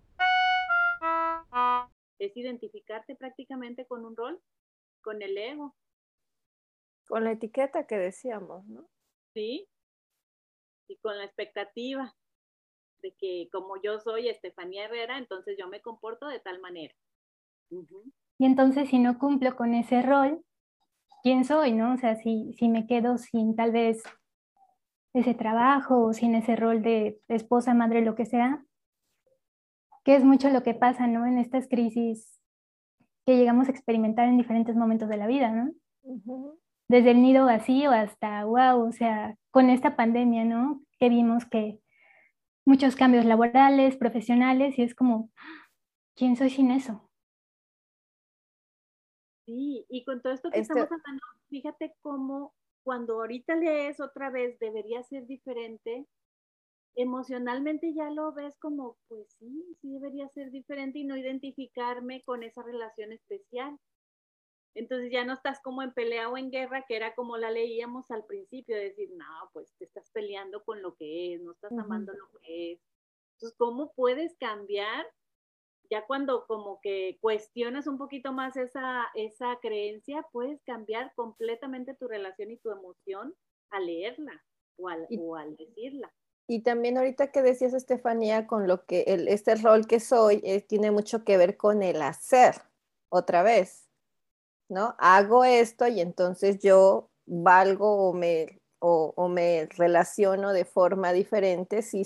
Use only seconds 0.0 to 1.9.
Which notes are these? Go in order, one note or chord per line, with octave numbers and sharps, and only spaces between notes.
F#5
F5
E4
B3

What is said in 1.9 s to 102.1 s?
es identificarte prácticamente con un rol, con el ego. Con la etiqueta que decíamos, ¿no? Sí, y con la expectativa de que como yo soy Estefanía Herrera, entonces yo me comporto de tal manera. Y entonces si no cumplo con ese rol, ¿quién soy, no? O sea, si, si me quedo sin tal vez ese trabajo o sin ese rol de esposa, madre, lo que sea, que es mucho lo que pasa, ¿no? En estas crisis que llegamos a experimentar en diferentes momentos de la vida, ¿no? Desde el nido vacío hasta, wow, o sea, con esta pandemia, ¿no? Que vimos que muchos cambios laborales, profesionales, y es como, ¿quién soy sin eso? Sí, y con todo esto que estamos hablando, fíjate cómo cuando ahorita lees otra vez debería ser diferente, emocionalmente ya lo ves como, pues sí, sí debería ser diferente y no identificarme con esa relación especial. Entonces ya no estás como en pelea o en guerra, que era como la leíamos al principio, decir, no, pues te estás peleando con lo que es, no estás amando lo que es. Entonces, ¿cómo puedes cambiar ya cuando como que cuestionas un poquito más esa, esa creencia, puedes cambiar completamente tu relación y tu emoción al leerla o al, o al decirla. Y también ahorita que decías, Estefanía, con lo que el, este rol que soy eh, tiene mucho que ver con el hacer, otra vez, ¿no? Hago esto y entonces yo valgo o me, o, me relaciono de forma diferente si